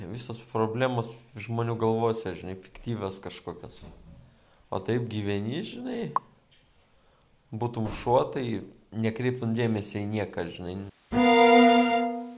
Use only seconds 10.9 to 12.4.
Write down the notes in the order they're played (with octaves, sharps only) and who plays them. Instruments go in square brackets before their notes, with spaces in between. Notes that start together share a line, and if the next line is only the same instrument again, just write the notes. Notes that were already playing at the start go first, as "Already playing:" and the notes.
[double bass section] B3 [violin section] A#4 F5